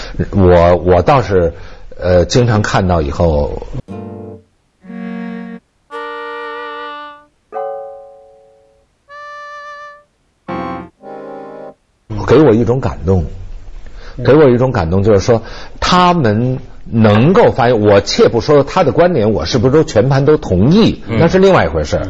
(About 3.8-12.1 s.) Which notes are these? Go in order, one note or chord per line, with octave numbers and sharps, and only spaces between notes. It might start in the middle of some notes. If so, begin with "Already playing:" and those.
G2 A#2 A3 F4
F#3 A#3
D4 A#4
A4 A#4 C#5 F#5 G5 C6
D5
B1 E2 F3 C4 C#6
D#3 G3 G#3 C4 C#4